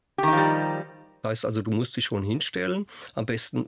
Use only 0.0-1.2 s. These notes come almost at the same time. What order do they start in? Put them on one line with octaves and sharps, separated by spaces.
G4 D#3 D#4 F3 G3